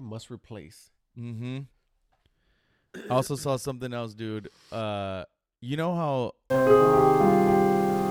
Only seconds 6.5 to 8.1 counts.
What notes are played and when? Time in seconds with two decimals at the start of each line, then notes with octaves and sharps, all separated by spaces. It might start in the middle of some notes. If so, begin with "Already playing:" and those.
Already playing: C3 C5
6.67 G#4
6.80 D#3
6.93 G4
7.20 G3 F4
7.47 G4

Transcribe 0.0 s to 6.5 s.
Must replace. Mm-hmm. I also saw something else, dude. Uh, you know how